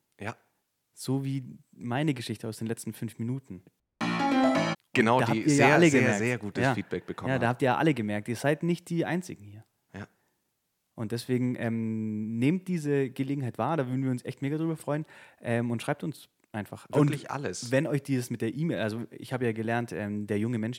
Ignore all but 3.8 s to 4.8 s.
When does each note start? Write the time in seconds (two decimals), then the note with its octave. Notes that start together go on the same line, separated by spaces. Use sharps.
4.01 A#1
4.19 C#4
4.31 C4
4.43 E5
4.55 A1